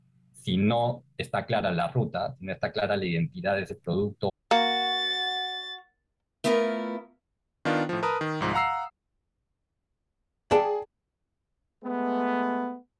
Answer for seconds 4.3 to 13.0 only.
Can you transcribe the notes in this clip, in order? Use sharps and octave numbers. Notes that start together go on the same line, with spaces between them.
A#3 F#4 A6
A3 B3 E4 F4 G4 A#4
D#3 B3 D4 F4
A2 F3
A#4 B4 A5 A#5 D#6
D#3
C2 G#2 F3
F5 F#5 A#5 E6 C7
G#4 D5 G5 A5
G#3 A3 B3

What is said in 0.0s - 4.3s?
si no está clara la ruta, si no está clara la identidad de ese producto